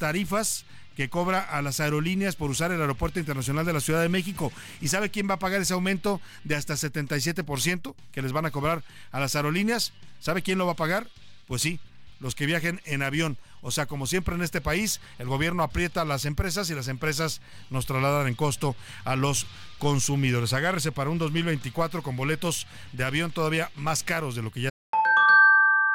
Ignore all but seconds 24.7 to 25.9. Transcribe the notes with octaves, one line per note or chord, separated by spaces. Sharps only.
A5
G6
D6
G6